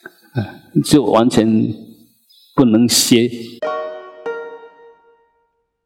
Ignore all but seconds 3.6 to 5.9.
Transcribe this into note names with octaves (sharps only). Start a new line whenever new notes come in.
F#4 A#4 D#5
A#4